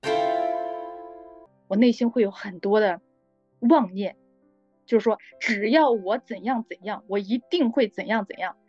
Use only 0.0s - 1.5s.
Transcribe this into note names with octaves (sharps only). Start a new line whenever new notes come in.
E4 F4 A4 C5 G5 A#5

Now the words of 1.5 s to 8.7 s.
我内心会有很多的妄念，就是说只要我怎样怎样，我一定会怎样怎样。